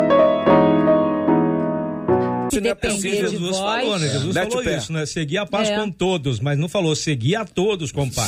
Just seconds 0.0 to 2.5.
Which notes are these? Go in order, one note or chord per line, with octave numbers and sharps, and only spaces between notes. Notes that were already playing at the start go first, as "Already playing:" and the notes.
Already playing: E3 G#3 B3 D#4 D#5 E5
C#5
D#5
E3 G#3 B3 D#4 C#5
D#5
E3 G#3 B3 D#4
B2 F#3 B3